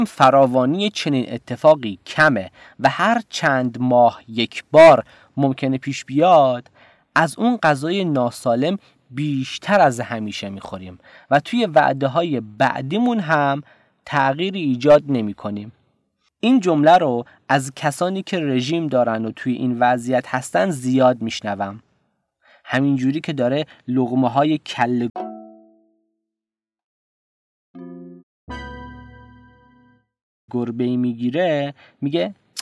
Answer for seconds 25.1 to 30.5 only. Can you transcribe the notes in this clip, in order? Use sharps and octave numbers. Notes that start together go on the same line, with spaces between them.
A3 E4 F#4
F3 C4 F#4
C#2 A2 B3 B5 G6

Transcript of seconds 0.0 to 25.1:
فراوانی چنین اتفاقی کمه و هر چند ماه یک بار ممکنه پیش بیاد از اون غذای ناسالم بیشتر از همیشه می‌خوریم و توی وعده های بعدیمون هم تغییری ایجاد نمی کنیم. این جمله رو از کسانی که رژیم دارن و توی این وضعیت هستن زیاد میشنوم همینجوری که داره لغمه های کل